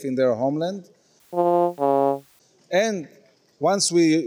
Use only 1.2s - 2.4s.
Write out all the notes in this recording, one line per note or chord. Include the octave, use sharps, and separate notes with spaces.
F3
C#3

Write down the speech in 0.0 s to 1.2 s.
in their homeland.